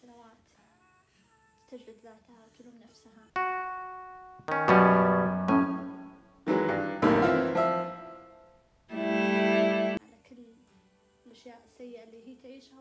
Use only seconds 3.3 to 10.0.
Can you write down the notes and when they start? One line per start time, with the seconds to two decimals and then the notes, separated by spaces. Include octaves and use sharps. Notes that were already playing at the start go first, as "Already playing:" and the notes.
3.36 F#4
4.48 D#3 C#4
4.68 F#2 B2 G3 C#4
5.48 A2 C#4
6.46 D#3 E3 F#3 G#3
6.69 G2
7.02 B1 F#2 A2 C3 D#3 A#3
7.22 E3 C4 E4 F4
7.55 F3 E5
8.94 G3 A3 E4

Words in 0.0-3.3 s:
سنوات تجلد ذاتها وتلوم نفسها